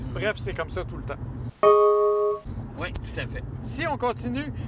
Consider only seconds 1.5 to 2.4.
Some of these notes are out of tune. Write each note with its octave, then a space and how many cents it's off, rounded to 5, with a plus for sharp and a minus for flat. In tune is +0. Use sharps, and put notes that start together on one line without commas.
G#4 +0 D#5 +0 C#6 +0